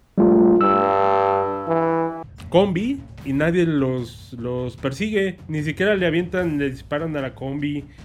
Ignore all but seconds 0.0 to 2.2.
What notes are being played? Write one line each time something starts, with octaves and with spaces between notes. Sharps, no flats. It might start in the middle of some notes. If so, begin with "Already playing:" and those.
A#1 G3 A3 F4
G2 E6
E3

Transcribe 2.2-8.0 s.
combi y nadie los, los persigue. Ni siquiera le avientan, le disparan a la combi.